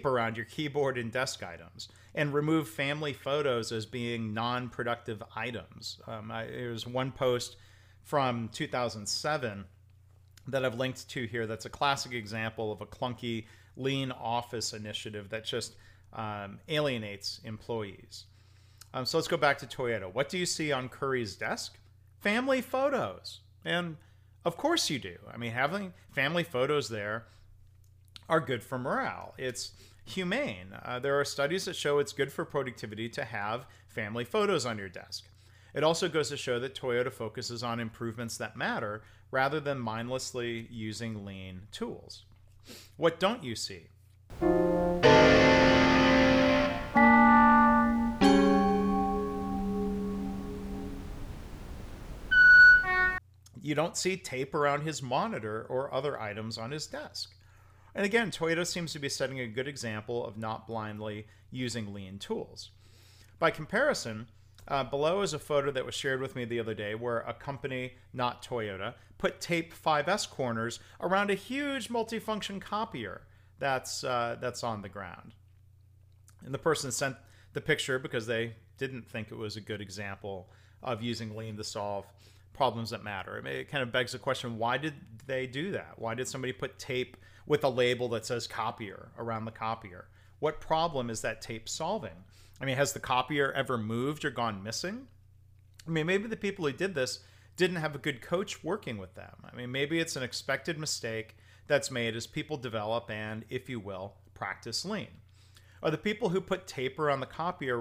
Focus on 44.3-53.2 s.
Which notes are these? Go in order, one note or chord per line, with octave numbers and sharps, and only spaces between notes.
F3 D#4 F4 F#4
D1 D#3 F3 C4 D4 A4 B4 D#5
A#3 D4 G#5 B6
G3 C#4 G#4 G5 C#6
F#6
F#4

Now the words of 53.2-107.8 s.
You don't see tape around his monitor or other items on his desk. And again, Toyota seems to be setting a good example of not blindly using lean tools. By comparison, uh, below is a photo that was shared with me the other day where a company, not Toyota, put tape 5S corners around a huge multifunction copier that's, uh, that's on the ground. And the person sent the picture because they didn't think it was a good example of using lean to solve problems that matter. It kind of begs the question why did they do that? Why did somebody put tape with a label that says copier around the copier? What problem is that tape solving? I mean, has the copier ever moved or gone missing? I mean, maybe the people who did this didn't have a good coach working with them. I mean, maybe it's an expected mistake that's made as people develop and, if you will, practice lean. Are the people who put tape on the copier